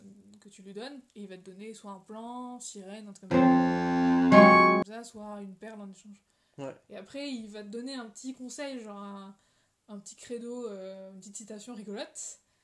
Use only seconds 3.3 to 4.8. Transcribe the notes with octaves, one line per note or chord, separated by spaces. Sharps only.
F2 F3 C4
F#3 G#3 F4 G4 C#6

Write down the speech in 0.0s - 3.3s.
que tu lui donnes, et il va te donner soit un plan, sirène, un truc